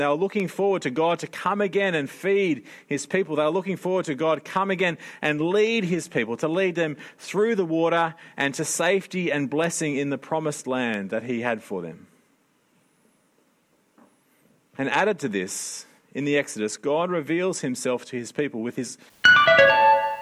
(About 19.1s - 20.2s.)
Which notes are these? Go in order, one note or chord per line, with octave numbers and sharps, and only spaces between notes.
F#6
D6
E5
C#5
A5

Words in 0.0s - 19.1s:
They were looking forward to God to come again and feed his people. They were looking forward to God come again and lead his people, to lead them through the water and to safety and blessing in the promised land that he had for them. And added to this, in the Exodus, God reveals himself to his people with his,